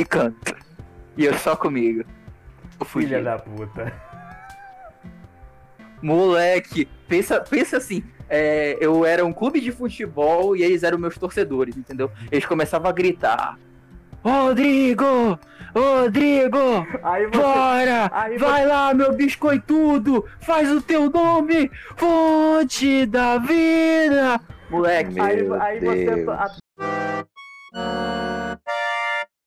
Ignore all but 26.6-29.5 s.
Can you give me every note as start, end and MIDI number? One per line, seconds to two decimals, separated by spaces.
26.79 27.20 44
26.79 27.20 52
26.79 27.20 67
27.37 27.68 85
27.74 28.53 38
27.74 28.53 54
27.74 28.53 58
27.74 28.53 90
28.68 29.22 74
28.68 29.22 77
28.68 29.22 82